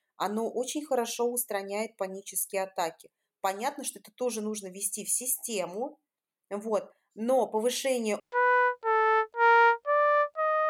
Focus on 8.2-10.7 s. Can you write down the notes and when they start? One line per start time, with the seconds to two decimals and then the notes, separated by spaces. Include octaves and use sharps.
8.34 B4
8.85 A4
9.37 A#4
9.87 D5
10.38 D#5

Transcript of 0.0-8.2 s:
оно очень хорошо устраняет панические атаки. Понятно, что это тоже нужно ввести в систему, вот, но повышение